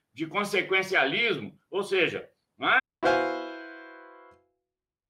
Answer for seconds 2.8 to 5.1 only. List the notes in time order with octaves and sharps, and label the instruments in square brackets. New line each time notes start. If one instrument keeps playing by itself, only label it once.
[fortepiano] E4 F#4 B4 C5 F5 G#5